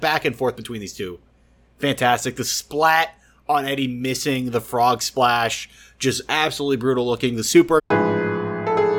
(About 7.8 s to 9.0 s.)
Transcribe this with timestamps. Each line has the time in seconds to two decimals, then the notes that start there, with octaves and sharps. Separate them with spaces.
7.90 A1 G#2 F3 G#3 G#4 B4
8.67 A4
8.77 G#4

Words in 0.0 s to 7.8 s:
back and forth between these two, fantastic. The splat on Eddie missing the frog splash, just absolutely brutal looking. The super